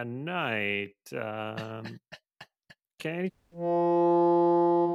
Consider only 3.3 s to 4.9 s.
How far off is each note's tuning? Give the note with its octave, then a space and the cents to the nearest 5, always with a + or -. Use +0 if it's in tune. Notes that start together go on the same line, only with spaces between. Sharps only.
F3 -25